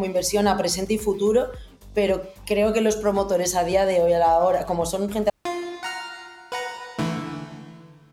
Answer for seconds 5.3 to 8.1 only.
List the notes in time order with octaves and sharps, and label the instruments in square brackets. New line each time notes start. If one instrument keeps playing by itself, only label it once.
[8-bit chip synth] F4
F#5 A#5 F6
B4 F#5 A#5
D3 E3 A3